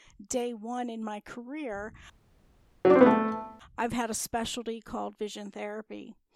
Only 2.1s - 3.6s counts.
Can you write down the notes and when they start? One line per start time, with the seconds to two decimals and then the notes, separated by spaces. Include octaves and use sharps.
2.85 F#3
2.90 D4
2.95 C4
3.01 B3
3.06 A3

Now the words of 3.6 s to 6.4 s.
I've had a specialty called vision therapy.